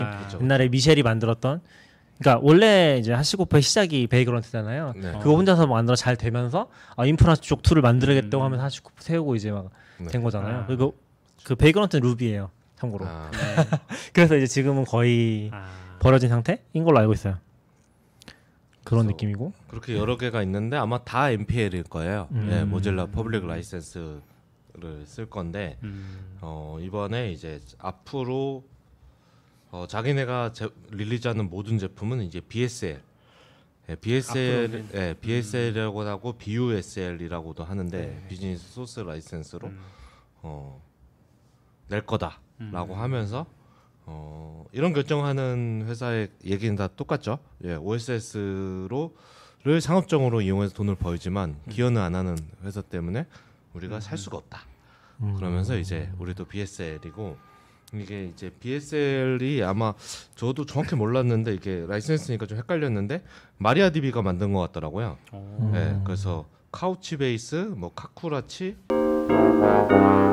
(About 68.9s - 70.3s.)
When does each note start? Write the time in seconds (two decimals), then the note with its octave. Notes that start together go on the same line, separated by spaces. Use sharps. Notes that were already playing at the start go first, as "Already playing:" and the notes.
Already playing: A#3 D#4 G4 C5
69.29 A1 A2 A#3 D#4 G4 C5
69.59 G#1 G#2
69.89 G2 C4 E4 G#4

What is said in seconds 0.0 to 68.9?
아, 그쵸. 옛날에 미셸이 만들었던 그러니까 원래 이제 HashiCorp의 시작이 Vagrant잖아요. 네. 그거 혼자서 만들어 잘 되면서 아, 인프라 쪽 tool을 만들겠다고 음. 하면서 HashiCorp 세우고 이제 막된 네. 거잖아요. 아. 그리고 그 Vagrant는 Ruby예요. 참고로. 아, 그래서 이제 지금은 거의 아, 버려진 상태인 걸로 알고 있어요. 그런 느낌이고. 그렇게 여러 개가 있는데 아마 다 MPL일 거예요. 음. 예, Mozilla Public License를 쓸 건데 음, 어, 이번에 이제 앞으로 어, 자기네가 제, 릴리즈하는 모든 제품은 이제 BSL, 예, BSL, 앞으로는? 예, BSL이라고 하고 BUSL이라고도 하는데 네. 비즈니스 소스 라이센스로 음. 어, 낼 거다라고 음. 하면서 어, 이런 결정하는 회사의 얘기는 다 똑같죠. 예, OSS로 를 상업적으로 이용해서 돈을 벌지만 음. 기여는 안 하는 회사 때문에 우리가 살 수가 없다. 음. 그러면서 이제 우리도 BSL이고 이게 이제 BSL이 아마 저도 정확히 몰랐는데 이게 라이센스니까 좀 헷갈렸는데 마리아DB가 만든 것 같더라고요. 어, 네, 그래서 카우치 베이스, 뭐 카크로치,